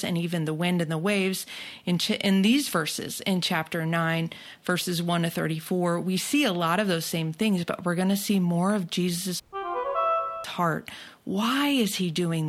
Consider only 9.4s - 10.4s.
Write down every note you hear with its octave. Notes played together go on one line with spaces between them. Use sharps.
G4
F4
B4
C#5
E5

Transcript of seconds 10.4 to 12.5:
heart. Why is he doing